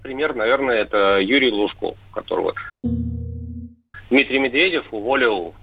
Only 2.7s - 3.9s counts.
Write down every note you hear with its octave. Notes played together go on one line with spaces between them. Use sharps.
E2 A#2 A#3 B3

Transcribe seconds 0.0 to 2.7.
пример, наверное, это Юрий Лужков, которого